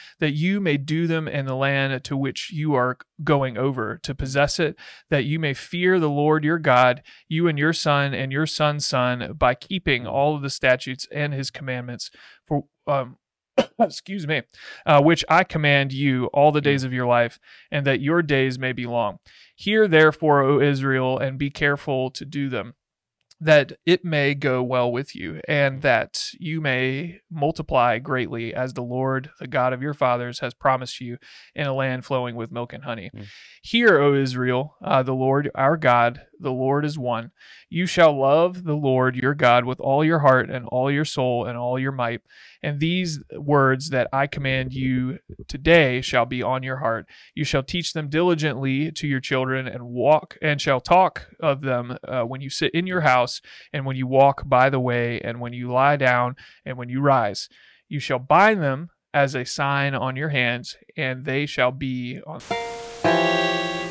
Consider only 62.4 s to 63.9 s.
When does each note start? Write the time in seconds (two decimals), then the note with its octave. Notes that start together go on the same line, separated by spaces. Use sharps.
62.51 A#4 F5
63.04 E3 F3 G4 C#5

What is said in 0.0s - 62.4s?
that you may do them in the land to which you are going over to possess it, that you may fear the Lord your God, you and your son and your son's son, by keeping all of the statutes and his commandments. For um, excuse me, uh, which I command you all the days of your life, and that your days may be long. Hear therefore, O Israel, and be careful to do them, that it may go well with you, and that you may multiply greatly, as the Lord, the God of your fathers, has promised you in a land flowing with milk and honey. Mm. Hear, O Israel, uh, the Lord our God, the Lord is one. You shall love the Lord your God with all your heart and all your soul and all your might. And these words that I command you today shall be on your heart. You shall teach them diligently to your children and walk and shall talk of them uh, when you sit in your house and when you walk by the way and when you lie down and when you rise. You shall bind them as a sign on your hands, and they shall be on